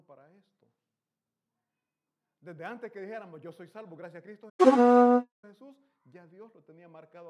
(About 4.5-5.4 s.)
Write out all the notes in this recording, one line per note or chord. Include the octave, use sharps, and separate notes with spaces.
F#4
C4
C#4
B3